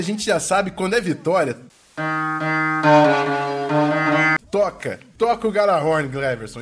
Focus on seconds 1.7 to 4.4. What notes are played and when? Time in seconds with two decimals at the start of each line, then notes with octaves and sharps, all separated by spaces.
1.97 D#3
2.40 D#3
2.83 D3
3.04 C#3
3.26 C#3
3.69 D3
3.91 D#3
4.06 D3
4.12 D#3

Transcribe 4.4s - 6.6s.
Toca. Toca o Galahorn, Gleverson.